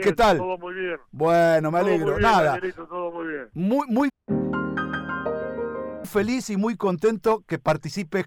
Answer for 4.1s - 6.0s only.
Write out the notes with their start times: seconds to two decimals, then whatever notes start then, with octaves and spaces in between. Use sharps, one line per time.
4.28 D#2 D#3 G3 C4
4.53 C6 F6
4.77 D#6 G6
4.93 D#6 G6
5.09 C6 F6
5.25 A#4 D#5
5.42 C5
5.57 A#4
5.75 C5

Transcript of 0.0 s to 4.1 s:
Bien, ¿Qué tal? Todo muy bien. Bueno, me Todo alegro. muy bien, Nada. Todo muy bien. Muy, muy